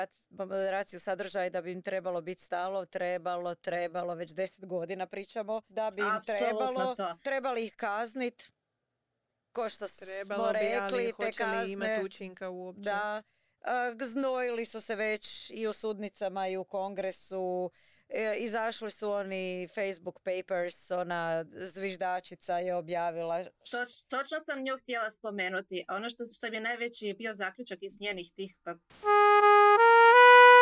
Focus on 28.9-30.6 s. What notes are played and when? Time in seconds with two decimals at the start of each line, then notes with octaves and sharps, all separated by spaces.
29.06 G#4
29.41 G#4
29.77 A#4
30.13 B4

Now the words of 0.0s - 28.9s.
moderaciju sadržaja, da bi im trebalo biti stalo, trebalo, trebalo, već deset godina pričamo, da bi im trebalo, trebali ih kazniti, ko što Trebalo smo rekli, ali te kazne, imati učinka uopće? Da, znojili su se već i u sudnicama i u kongresu, E, izašli su oni Facebook Papers, ona zviždačica je objavila. Toč, točno sam nju htjela spomenuti. Ono što, što mi je najveći bio zaključak iz njenih tih pa,